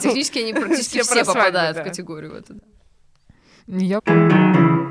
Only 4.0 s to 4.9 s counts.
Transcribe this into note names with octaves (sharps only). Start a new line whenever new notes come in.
E3 G#3
D#3 F#3
C#3 E3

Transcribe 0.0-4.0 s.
технически они практически все, попадают в категорию в эту. Я